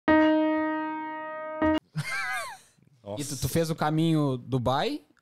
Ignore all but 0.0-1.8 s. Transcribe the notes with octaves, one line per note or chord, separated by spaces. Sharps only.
D#4
D#4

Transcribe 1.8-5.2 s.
Nossa. E tu, tu fez o caminho Dubai?